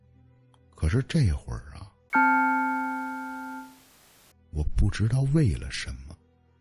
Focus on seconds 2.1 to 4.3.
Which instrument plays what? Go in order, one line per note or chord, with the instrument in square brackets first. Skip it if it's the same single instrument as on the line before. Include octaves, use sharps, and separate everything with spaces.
[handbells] C4 A5 F6 G6 C#7